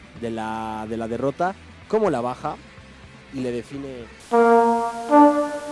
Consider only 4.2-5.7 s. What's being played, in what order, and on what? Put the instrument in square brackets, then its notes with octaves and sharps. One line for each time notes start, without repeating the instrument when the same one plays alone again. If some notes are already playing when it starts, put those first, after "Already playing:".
[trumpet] A#3
D4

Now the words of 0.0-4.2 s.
de la, de la derrota, como la baja y le define,